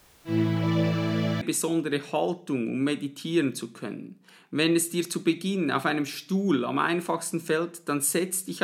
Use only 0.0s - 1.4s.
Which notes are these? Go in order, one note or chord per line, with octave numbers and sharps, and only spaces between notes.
A2 E3 E4
D5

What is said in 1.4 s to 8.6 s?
besondere Haltung, um meditieren zu können. Wenn es dir zu Beginn auf einem Stuhl am einfachsten fällt, dann setz dich